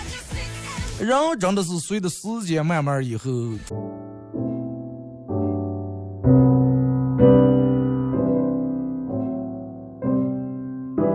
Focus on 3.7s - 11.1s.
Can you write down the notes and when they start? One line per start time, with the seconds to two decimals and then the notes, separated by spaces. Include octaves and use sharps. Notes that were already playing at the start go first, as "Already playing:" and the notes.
Already playing: A2 G3 D4 A4
4.34 B2 A3 C4 E4
5.28 G2 F#3 A3 G4
6.24 C2 C3 F#3 B3
7.18 C2 C3 G3 B3 D4 B4
8.13 C3 E3 G3 D4 C5
8.25 B4
8.36 C5
9.07 A2 F#3 C4
10.02 C3 G3 C4 C5
10.97 E3 G3 B4